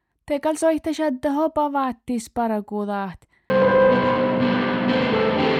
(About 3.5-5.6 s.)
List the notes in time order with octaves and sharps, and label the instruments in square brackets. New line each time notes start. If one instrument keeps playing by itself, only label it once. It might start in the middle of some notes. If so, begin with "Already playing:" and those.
Already playing: [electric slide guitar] C3 G3 B3 [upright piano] A4 C5
[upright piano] B4
C5
[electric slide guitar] C3 G3 B3 [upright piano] C5
[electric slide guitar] C3 G3 B3
[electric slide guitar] E2 D3 A3 C4 [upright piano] B4
[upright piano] A4
[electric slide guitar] D3 A3 C4 [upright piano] G4